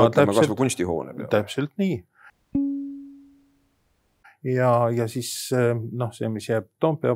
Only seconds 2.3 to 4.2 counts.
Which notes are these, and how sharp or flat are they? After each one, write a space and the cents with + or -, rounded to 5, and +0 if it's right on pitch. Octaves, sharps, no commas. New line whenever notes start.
C#4 +10